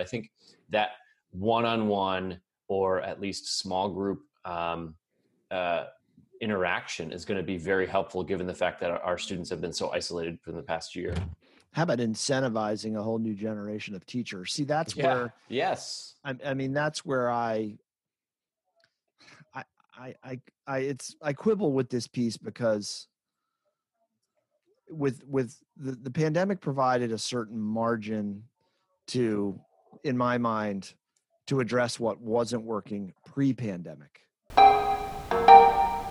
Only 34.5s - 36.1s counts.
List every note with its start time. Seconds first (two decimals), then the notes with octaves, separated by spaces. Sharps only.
34.57 G#4 G5
35.31 F#3 A#3
35.48 G3 A#4 G5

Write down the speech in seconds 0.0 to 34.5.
think that one on one or at least small group um, uh, interaction is going to be very helpful given the fact that our students have been so isolated for the past year. How about incentivizing a whole new generation of teachers? See, that's yeah. where, yes, I, I mean, that's where I, I, I, I, I, it's, I quibble with this piece because with with the, the pandemic provided a certain margin to in my mind to address what wasn't working pre-pandemic.